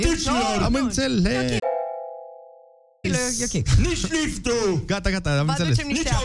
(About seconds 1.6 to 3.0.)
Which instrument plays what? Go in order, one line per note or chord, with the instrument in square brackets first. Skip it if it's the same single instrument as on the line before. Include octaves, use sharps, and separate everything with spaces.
[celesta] B4 C5 E5 F5 G5 G#5